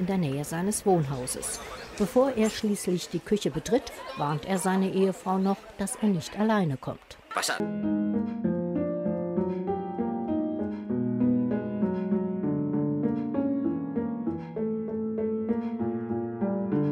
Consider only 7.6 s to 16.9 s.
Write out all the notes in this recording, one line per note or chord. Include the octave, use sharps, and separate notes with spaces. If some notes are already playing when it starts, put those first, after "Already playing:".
Already playing: E3 G#3
D#4
A#3
F3
D4
F3
F#3
G4
A#3
D#4
G#3
B2
B3
G#3
F#3
F#3
D3
D3
A#3
C#4
E3
A#3
E3
A3
A3
A3
A#3
A#2
A#2
G3
D3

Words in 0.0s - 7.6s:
der Nähe seines Wohnhauses. Bevor er schließlich die Küche betritt, warnt er seine Ehefrau noch, dass er nicht alleine kommt.